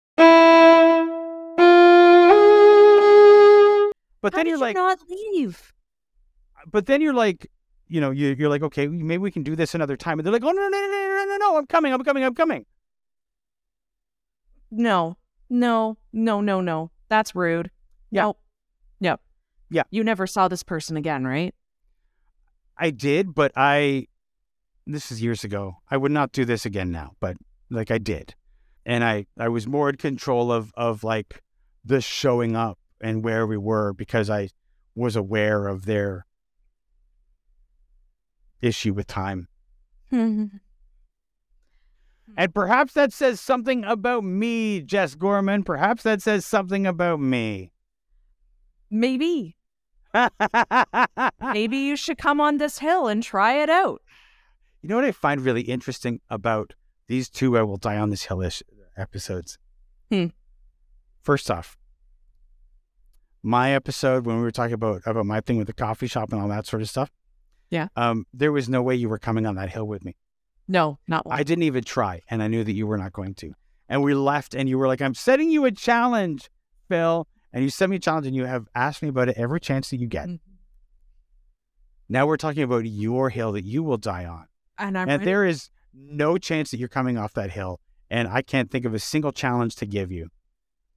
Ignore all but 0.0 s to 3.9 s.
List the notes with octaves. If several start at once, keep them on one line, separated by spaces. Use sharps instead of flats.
E4
F4
G#4
G#4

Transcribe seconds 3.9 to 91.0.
but How then you're you like, not leave? but then you're like, you know, you, you're like, okay, maybe we can do this another time. And they're like, oh, no, no, no, no, no, no, no, I'm coming, I'm coming, I'm coming. No, no, no, no, no. That's rude. Yeah. Nope. Yep. Yeah. You never saw this person again, right? I did, but I, this is years ago. I would not do this again now, but like I did. And I, I was more in control of, of like the showing up and where we were because I was aware of their issue with time. And perhaps that says something about me, Jess Gorman. Perhaps that says something about me. Maybe. Maybe you should come on this hill and try it out. You know what I find really interesting about these two I Will Die on This Hill ish episodes? Hmm. First off, my episode when we were talking about about my thing with the coffee shop and all that sort of stuff. Yeah. Um, there was no way you were coming on that hill with me. No, not one. I didn't even try, and I knew that you were not going to. And we left, and you were like, "I'm setting you a challenge, Phil." And you set me a challenge, and you have asked me about it every chance that you get. Mhm. Now we're talking about your hill that you will die on. and I'm and ready- there is no chance that you're coming off that hill. And I can't think of a single challenge to give you